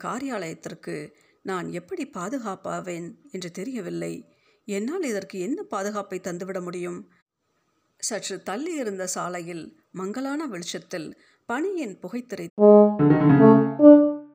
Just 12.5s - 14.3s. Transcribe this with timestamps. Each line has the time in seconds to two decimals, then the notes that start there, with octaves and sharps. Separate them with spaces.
12.60 G#3
12.99 D3
13.10 D#3
13.20 D3
13.29 C#3
13.40 A3
13.80 D4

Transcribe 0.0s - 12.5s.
காரியாலயத்திற்கு நான் எப்படி பாதுகாப்பாவேன் என்று தெரியவில்லை. என்னால் இதற்கு என்ன பாதுகாப்பை தந்துவிட முடியும்? சற்று தள்ளி இருந்த சாலையில் மங்கலான வெளிச்சத்தில் பனியின் புகைத்திரை